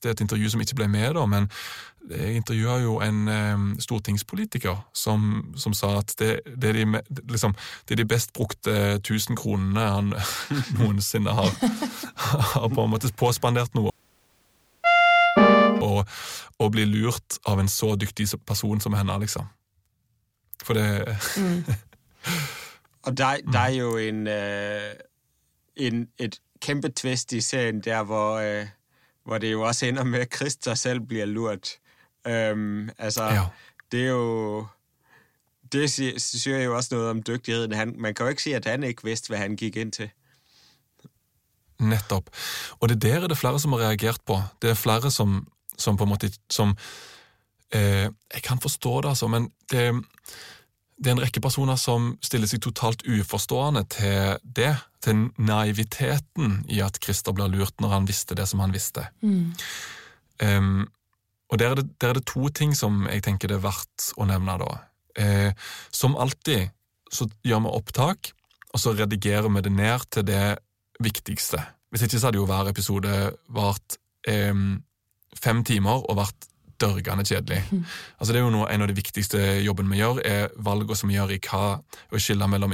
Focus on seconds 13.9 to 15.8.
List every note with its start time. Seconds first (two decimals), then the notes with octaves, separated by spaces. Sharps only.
14.85 F5
15.37 G3 G#3 A#3 D5